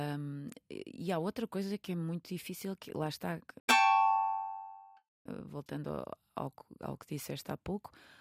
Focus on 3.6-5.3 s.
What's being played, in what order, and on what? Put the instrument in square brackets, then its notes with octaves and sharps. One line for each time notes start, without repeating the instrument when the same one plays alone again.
[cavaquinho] G5 A5 C#6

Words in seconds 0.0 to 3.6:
hum, e há outra coisa que é muito difícil que lá está